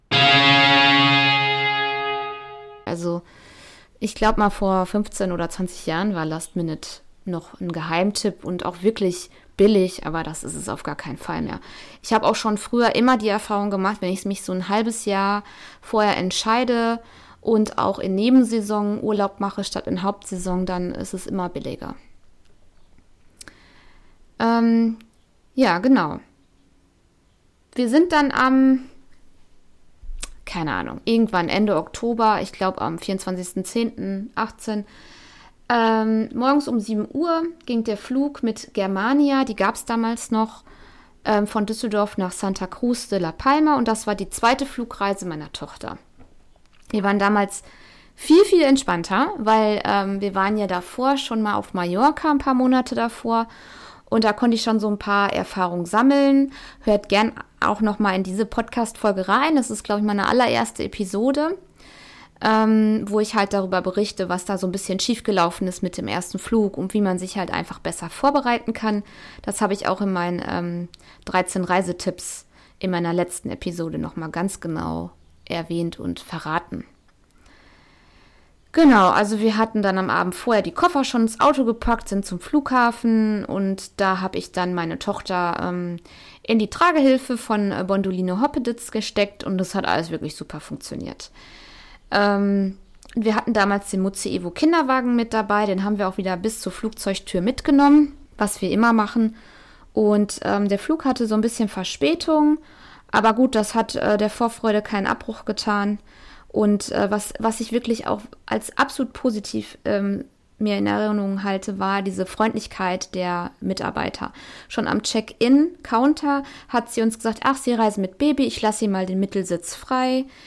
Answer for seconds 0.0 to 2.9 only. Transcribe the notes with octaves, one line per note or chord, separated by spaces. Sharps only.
G#4 F5